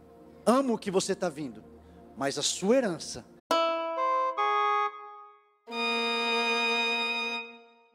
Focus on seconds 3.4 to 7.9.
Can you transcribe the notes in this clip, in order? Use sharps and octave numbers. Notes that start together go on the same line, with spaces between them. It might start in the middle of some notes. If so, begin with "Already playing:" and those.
E4
C5
G#4 C#6 D#6
A#3 D#6